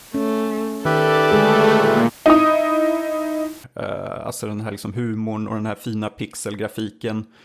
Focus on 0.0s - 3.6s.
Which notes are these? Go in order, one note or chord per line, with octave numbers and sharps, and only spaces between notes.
A3 C#4
D#3 G4 A4 B4 D5 E5
D3 G#3 A3 G#4
A#2
D#4 E4 D#6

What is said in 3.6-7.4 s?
Uh, alltså den här liksom humorn och den här fina pixelgrafiken.